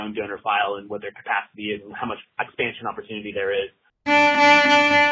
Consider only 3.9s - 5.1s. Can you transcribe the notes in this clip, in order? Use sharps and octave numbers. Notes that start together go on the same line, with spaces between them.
D4
D4
D4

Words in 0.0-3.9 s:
own donor file and what their capacity is and how much expansion opportunity there is